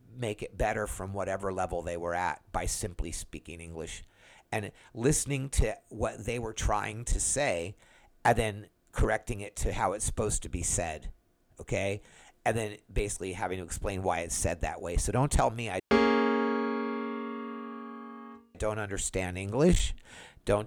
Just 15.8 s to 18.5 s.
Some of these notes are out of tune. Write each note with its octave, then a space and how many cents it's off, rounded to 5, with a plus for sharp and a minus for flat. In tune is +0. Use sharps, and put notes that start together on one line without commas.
A#3 -5 C#4 +0 G#4 -10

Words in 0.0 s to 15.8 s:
make it better from whatever level they were at by simply speaking English and listening to what they were trying to say and then correcting it to how it's supposed to be said. Okay? And then basically having to explain why it's said that way. So don't tell me I